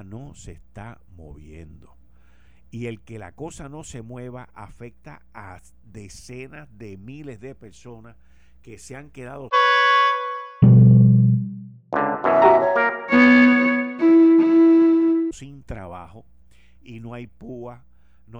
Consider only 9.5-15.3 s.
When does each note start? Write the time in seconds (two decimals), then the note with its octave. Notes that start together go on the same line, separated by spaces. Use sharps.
9.53 B4 C#5
10.62 B2 F3 G3
11.93 C#2 D3
12.24 F#2 B2 E3 E5
12.42 F#4 G4 A#5
12.60 C#5
12.75 A#3 A#4
13.10 B3 C#5
14.00 E4
14.39 E4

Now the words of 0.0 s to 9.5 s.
no se está moviendo. Y el que la cosa no se mueva afecta a decenas de miles de personas que se han quedado